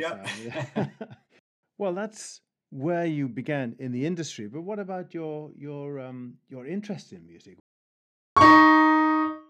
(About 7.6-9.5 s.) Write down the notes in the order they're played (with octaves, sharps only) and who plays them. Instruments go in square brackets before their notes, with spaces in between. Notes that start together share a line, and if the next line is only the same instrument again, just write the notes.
[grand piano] D#4 C#6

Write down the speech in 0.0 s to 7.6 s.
Yeah. well, that's where you began in the industry, but what about your your um, your interest in music?